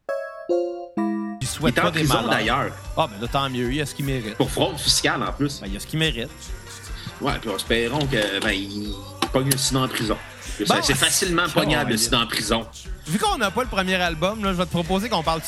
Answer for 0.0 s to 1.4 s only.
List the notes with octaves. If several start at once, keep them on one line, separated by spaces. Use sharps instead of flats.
C#5 D#5 E5 C#6 E6 G#6
F4 C5 C#5 F5
G#3 E4 F5 B5 D6 A#6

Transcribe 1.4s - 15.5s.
il souhaite est pas en des prison d'ailleurs. Ah, ben là, tant mieux, il y a ce qu'il mérite. Pour fraude fiscale en plus. Ben, il y a ce qu'il mérite. Ouais, puis espérons que ben, il pogne le sida en prison. Bon, c'est facilement pognable le Colin. sida en prison. Vu qu'on n'a pas le premier album, là, je vais te proposer qu'on parle tout